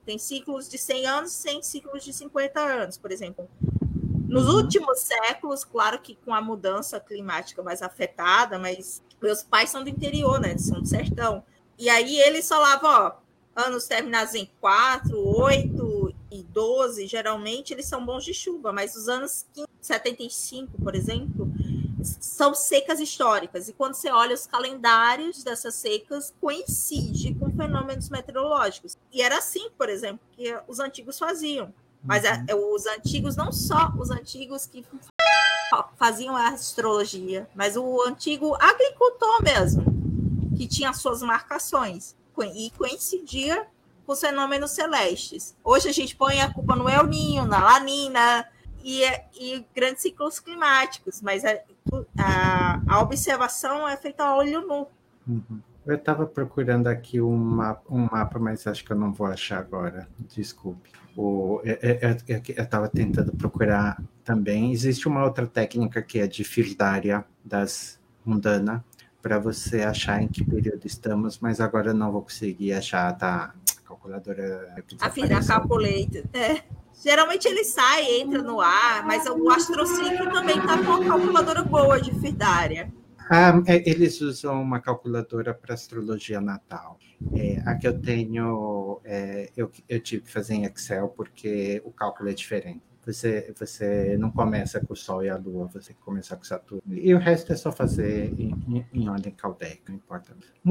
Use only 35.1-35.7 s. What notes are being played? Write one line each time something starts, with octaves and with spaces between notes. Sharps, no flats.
E5
G#5
G6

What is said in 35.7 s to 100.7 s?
faziam a astrologia, mas o antigo agricultor mesmo, que tinha suas marcações. E coincidia com os fenômenos celestes. Hoje a gente põe a culpa no El Ninho, na Lanina e, e grandes ciclos climáticos, mas a, a, a, observação é feita a olho nu. Uhum. Eu estava procurando aqui um mapa, um mapa, mas acho que eu não vou achar agora. Desculpe. O, eu estava tentando procurar também. Existe uma outra técnica que é de Firdária das Mundana, para você achar em que período estamos, mas agora eu não vou conseguir achar, tá? calculadora. A filha calculator. É. Geralmente ele sai, entra no ar, mas o astrociclo também está com uma calculadora boa de Fidária. Ah, é, eles usam uma calculadora para astrologia natal. É, a que eu tenho, é, eu, eu tive que fazer em Excel porque o cálculo é diferente. Você, você não começa com o Sol e a Lua, você começa com Saturno. E o resto é só fazer em, em ordem caldeica, não importa.